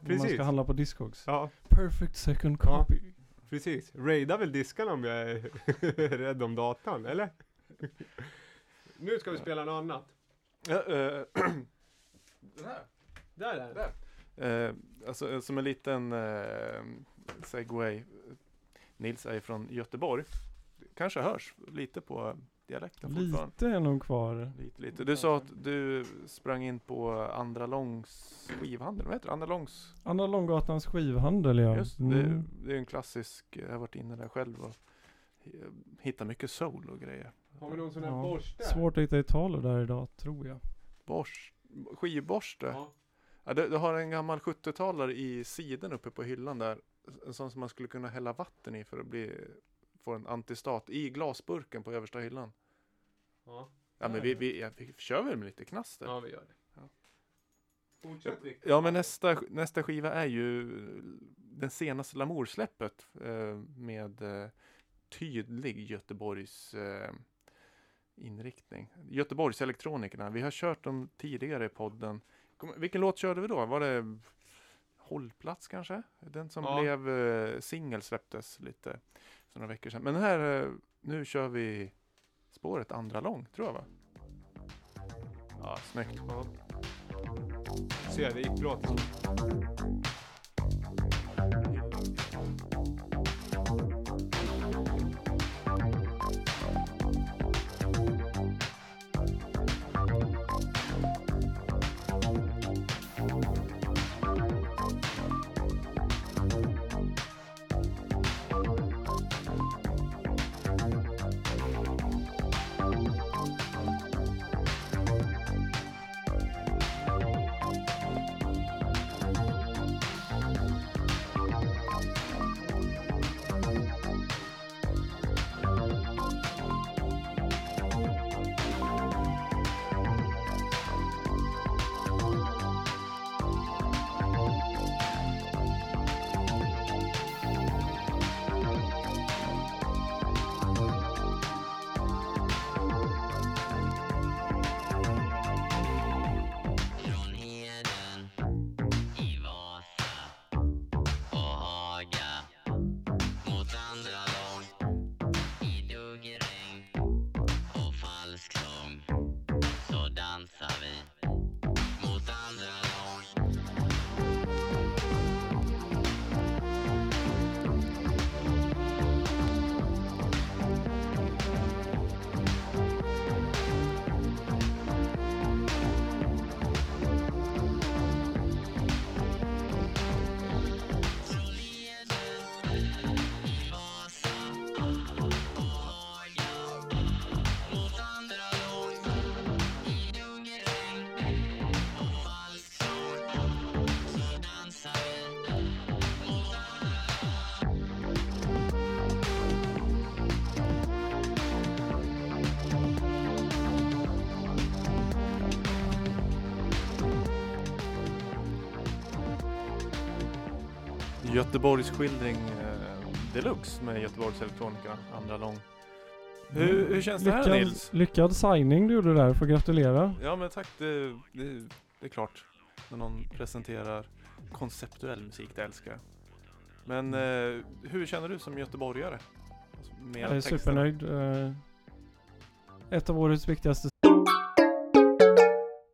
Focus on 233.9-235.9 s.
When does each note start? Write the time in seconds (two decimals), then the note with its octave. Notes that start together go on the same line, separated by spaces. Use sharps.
234.03 F#3 D4 D#4 F4 G4
234.26 F#5 C#6 D6 E6 F#6 G6
234.57 D4 E4 C#5 D#5 F5
234.94 C#4 G#4 C5
235.20 F#3 A4 C#5 F#5
235.37 A#4 D5 F#5 G#5